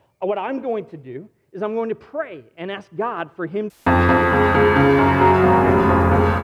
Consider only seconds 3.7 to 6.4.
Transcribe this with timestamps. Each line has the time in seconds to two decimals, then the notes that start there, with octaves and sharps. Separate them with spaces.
3.86 F2
4.09 F2
4.32 C#2
4.55 C#2
4.76 C#3
4.99 F#2
5.21 F#3
5.43 G#1
5.66 F1
5.89 F2
6.11 C#2